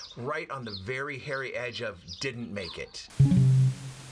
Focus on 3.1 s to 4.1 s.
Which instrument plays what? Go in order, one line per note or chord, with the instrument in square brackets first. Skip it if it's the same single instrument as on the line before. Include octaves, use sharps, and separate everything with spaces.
[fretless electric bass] C#3
C#4
F#3
C3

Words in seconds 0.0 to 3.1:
right on the very hairy edge of didn't make it.